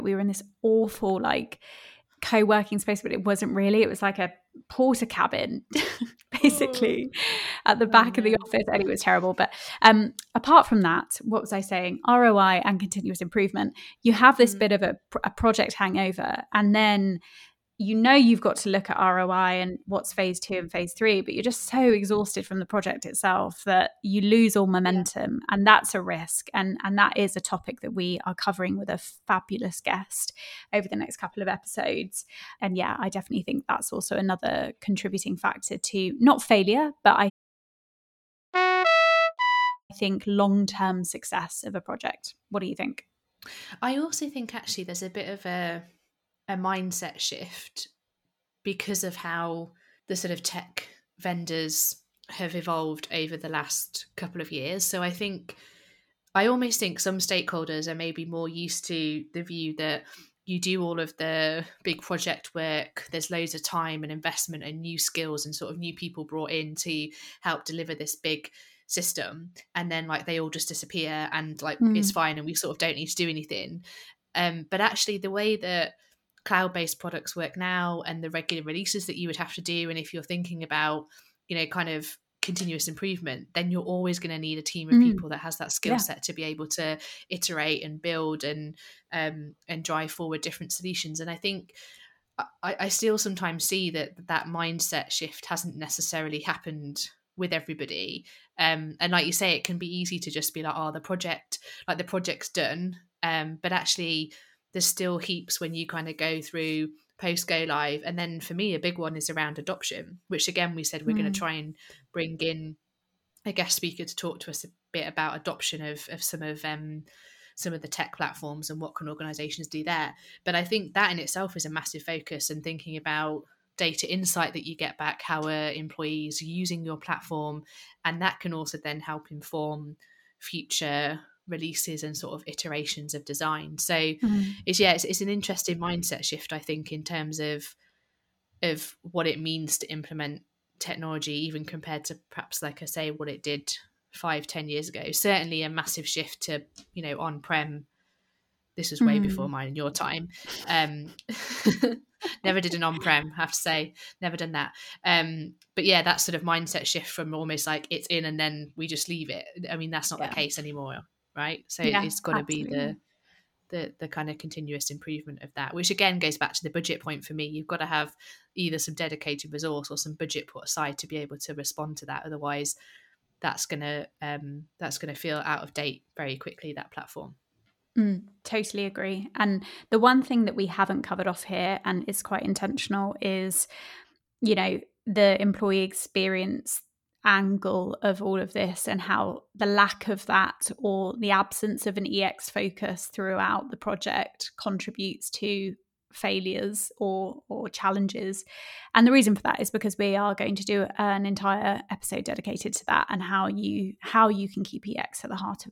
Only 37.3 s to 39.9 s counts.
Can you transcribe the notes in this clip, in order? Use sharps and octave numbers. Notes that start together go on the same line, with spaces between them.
F#4
E5
B5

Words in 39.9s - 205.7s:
think long term success of a project. What do you think? I also think actually there's a bit of a a mindset shift because of how the sort of tech vendors have evolved over the last couple of years. So I think I almost think some stakeholders are maybe more used to the view that you do all of the big project work, there's loads of time and investment and new skills and sort of new people brought in to help deliver this big system and then like they all just disappear and like mm. it's fine and we sort of don't need to do anything um but actually the way that cloud based products work now and the regular releases that you would have to do. And if you're thinking about, you know, kind of continuous improvement, then you're always going to need a team of mm. people that has that skill yeah. set to be able to iterate and build and um, and drive forward different solutions. And I think I, I still sometimes see that that mindset shift hasn't necessarily happened with everybody. Um, and like you say, it can be easy to just be like, oh, the project, like the project's done. Um, but actually, there's still heaps when you kind of go through post go live and then for me a big one is around adoption which again we said we're mm. going to try and bring in a guest speaker to talk to us a bit about adoption of, of some of um some of the tech platforms and what can organizations do there but i think that in itself is a massive focus and thinking about data insight that you get back how are employees using your platform and that can also then help inform future releases and sort of iterations of design. So mm. it's yeah, it's, it's an interesting mindset shift, I think, in terms of of what it means to implement technology, even compared to perhaps, like I say, what it did five ten years ago certainly a massive shift to you know on-prem this was way mm. before mine and your time um never did an on-prem I have to say never done that um but yeah that sort of mindset shift from almost like it's in and then we just leave it i mean that's not yeah. the case anymore right? So yeah, it's got to be the the the kind of continuous improvement of that which again goes back to the budget point for me. You've got to have either some dedicated resource or some budget put aside to be able to respond to that. Otherwise that's gonna um, that's gonna feel out of date very quickly that platform. Mm, totally agree. And the one thing that we haven't covered off here and is quite intentional is, you know, the employee experience angle of all of this and how the lack of that or the absence of an EX focus throughout the project contributes to failures or or challenges. And the reason for that is because we are going to do an entire episode dedicated to that and how you how you can keep ex at the heart of